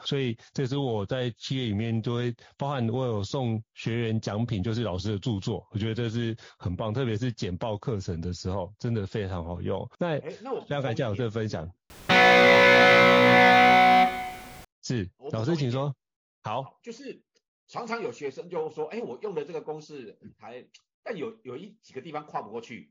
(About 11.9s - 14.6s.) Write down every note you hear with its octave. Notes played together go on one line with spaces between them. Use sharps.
F#3 B3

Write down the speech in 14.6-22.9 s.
是老师请说。好，就是常常有学生就说，哎，我用的这个公式还，但有有一几个地方跨不过去。